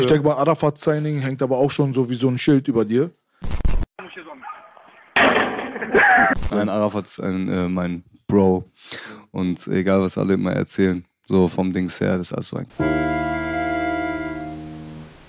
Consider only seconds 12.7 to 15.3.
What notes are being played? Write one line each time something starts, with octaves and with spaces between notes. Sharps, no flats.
D#2 E4 F5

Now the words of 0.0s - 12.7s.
ich denke mal, Arafat Signing hängt aber auch schon so wie so ein Schild über dir. Ein Arafat ist ein, äh, mein Bro. Und egal, was alle immer erzählen, so vom Dings her, das ist alles so ein